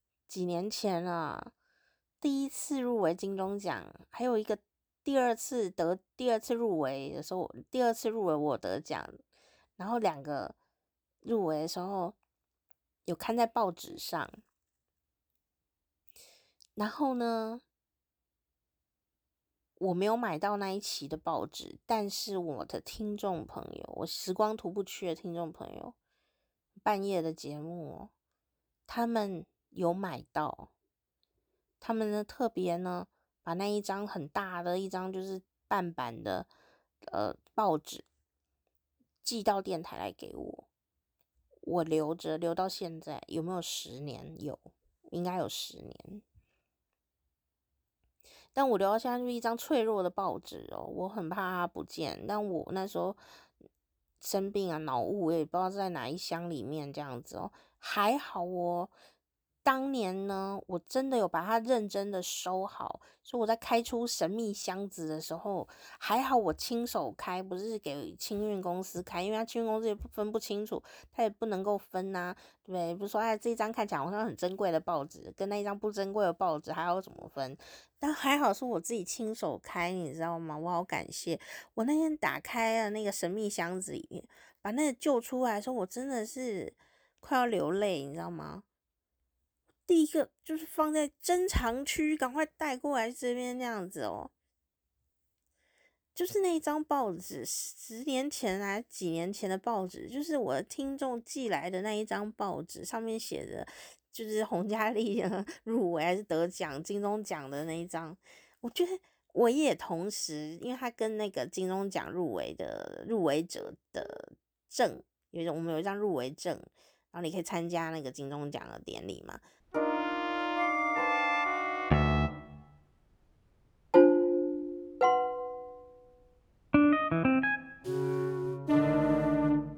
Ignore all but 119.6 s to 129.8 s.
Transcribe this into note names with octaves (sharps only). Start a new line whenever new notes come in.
D4 D#4 F4 A#4
F5 D6
B4 C5 G5 A5
F#4
D2 E5
D4 F4 C5 A5
B4 F#5 C6
D4
D#5
E3
C4
G#5
C#3 F#4
A1 D3 D#3 D4 D#5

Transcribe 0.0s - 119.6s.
几年前啊，第一次入围金钟奖，还有一个第二次得第二次入围的时候，第二次入围我得奖，然后两个。入围的时候有看在报纸上，然后呢，我没有买到那一期的报纸，但是我的听众朋友，我时光徒步区的听众朋友，半夜的节目，他们有买到，他们呢特别呢把那一张很大的一张就是半版的呃报纸寄到电台来给我。我留着，留到现在有没有十年？有，应该有十年。但我留到现在就是一张脆弱的报纸哦，我很怕它不见。但我那时候生病啊，脑雾，我也不知道在哪一箱里面这样子哦，还好哦。当年呢，我真的有把它认真的收好，所以我在开出神秘箱子的时候，还好我亲手开，不是给清运公司开，因为他清运公司也不分不清楚，他也不能够分呐、对不对？不是说哎，这一张看起来好像很珍贵的报纸，跟那一张不珍贵的报纸还要怎么分？但还好是我自己亲手开，你知道吗？我好感谢，我那天打开了那个神秘箱子里面，把那个救出来的时候，我真的是快要流泪，你知道吗？第一个就是放在珍藏区，赶快带过来这边那样子哦。就是那一张报纸，十年前还几年前的报纸，就是我听众寄来的那一张报纸，上面写着就是洪嘉丽入围还是得奖金钟奖的那一张。我觉得我也同时，因为他跟那个金钟奖入围的入围者的证，有种我们有一张入围证，然后你可以参加那个金钟奖的典礼嘛。